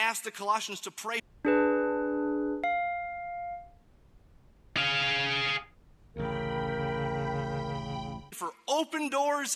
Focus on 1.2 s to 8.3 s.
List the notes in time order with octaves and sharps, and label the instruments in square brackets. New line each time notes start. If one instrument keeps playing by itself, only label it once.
[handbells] D4 G#4 B4
F5
[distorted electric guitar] G#4 F5
[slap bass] A1 D2 [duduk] C#3 [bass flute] A#4 [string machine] G5 B5